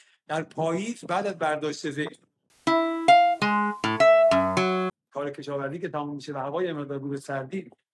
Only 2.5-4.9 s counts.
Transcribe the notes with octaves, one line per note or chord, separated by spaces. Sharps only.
E4
F5
G#3
A2
E5
F#2
F#3